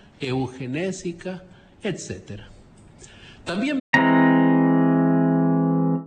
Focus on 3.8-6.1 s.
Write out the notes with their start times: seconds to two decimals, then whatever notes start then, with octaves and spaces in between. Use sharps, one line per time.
3.94 E3 G#3 C4 A#5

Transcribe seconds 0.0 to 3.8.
eugenésica, etc. También